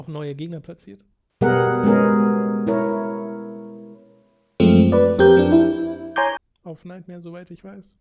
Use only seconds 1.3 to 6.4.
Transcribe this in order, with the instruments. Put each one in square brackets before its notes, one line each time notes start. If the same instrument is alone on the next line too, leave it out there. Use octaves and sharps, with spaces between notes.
[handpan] B2 G3 B3 G#4 A#4 F#5
G#3 B3 C#4 G#4 A#4
E4 A#4 C#5
[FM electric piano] F#2 F3 G#3 A3 C4
B4 D5
F2 C4 G4 A#4 G6
F3 D4
E4
C#5 G#5 A#5 C6 D6 G6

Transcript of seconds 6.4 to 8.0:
Auf Nightmare, soweit ich weiß.